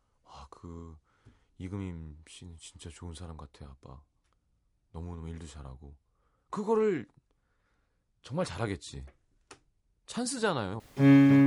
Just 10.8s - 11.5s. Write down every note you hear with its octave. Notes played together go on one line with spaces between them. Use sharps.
C#3